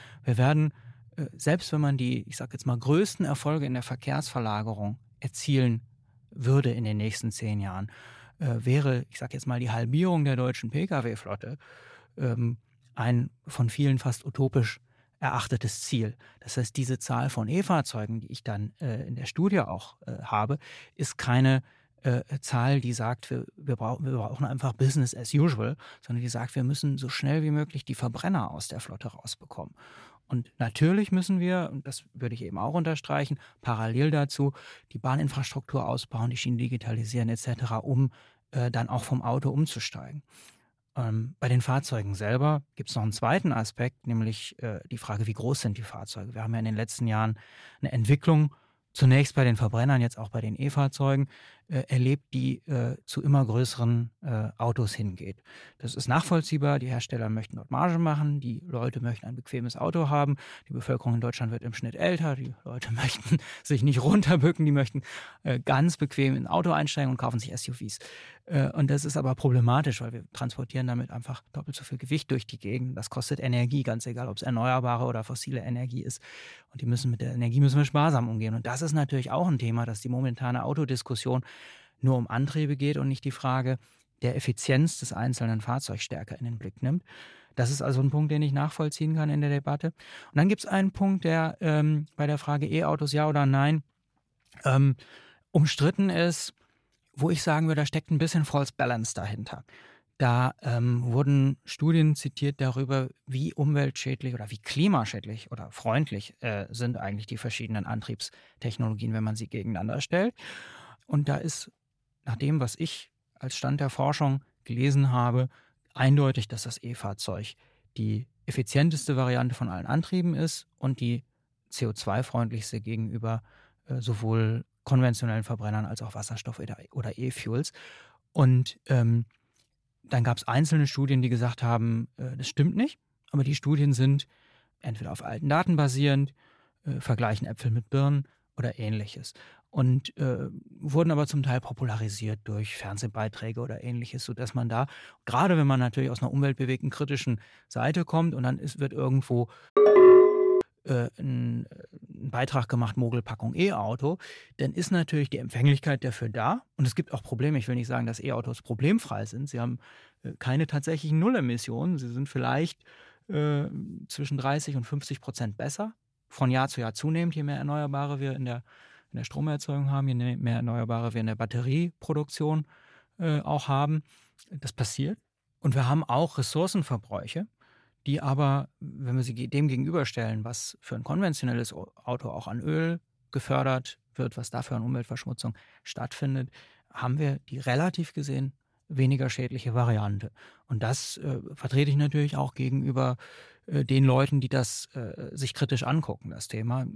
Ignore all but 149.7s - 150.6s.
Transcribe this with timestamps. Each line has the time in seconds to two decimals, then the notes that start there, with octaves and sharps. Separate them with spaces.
149.77 G#4
149.86 D#5
149.96 F#4